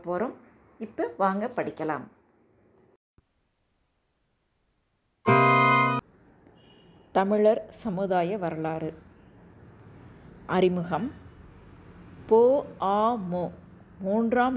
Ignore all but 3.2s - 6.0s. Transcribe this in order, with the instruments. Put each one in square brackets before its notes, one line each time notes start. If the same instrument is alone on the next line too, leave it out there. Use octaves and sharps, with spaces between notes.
[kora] C3 A#3 [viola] B4 D#5 [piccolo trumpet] C6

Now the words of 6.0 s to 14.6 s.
தமிழர் சமுதாய வரலாறு. அறிமுகம். போ ஆ மு. மூன்றாம்